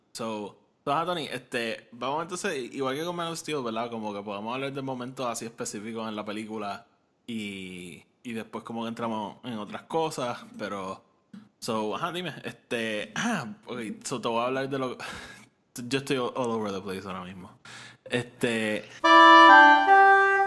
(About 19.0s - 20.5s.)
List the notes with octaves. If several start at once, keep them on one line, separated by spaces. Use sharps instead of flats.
E4 D5 D6
D4 G5
G4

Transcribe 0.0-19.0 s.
So, Tony, este, vamos entonces, igual que con Man of Steel, ¿verdad? Como que podemos hablar de momentos así específicos en la película y, y después como que entramos en otras cosas, pero... So, ajá, dime, este... Ah, ok, so te voy a hablar de lo... Yo estoy all over the place ahora mismo. Este,